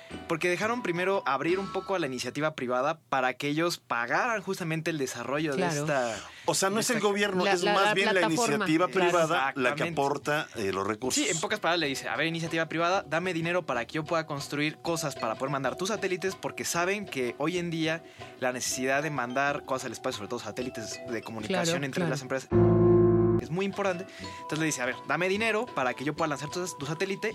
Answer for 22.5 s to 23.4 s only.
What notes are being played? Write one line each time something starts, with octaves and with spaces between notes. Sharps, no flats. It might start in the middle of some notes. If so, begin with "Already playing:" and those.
A1 A2 F3 F4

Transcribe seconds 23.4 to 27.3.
es muy importante. Entonces le dice: A ver, dame dinero para que yo pueda lanzar tu, tu satélite